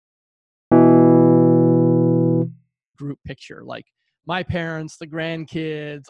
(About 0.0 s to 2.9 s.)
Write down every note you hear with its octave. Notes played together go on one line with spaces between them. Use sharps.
B2 E3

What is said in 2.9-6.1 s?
group picture, like my parents, the grandkids,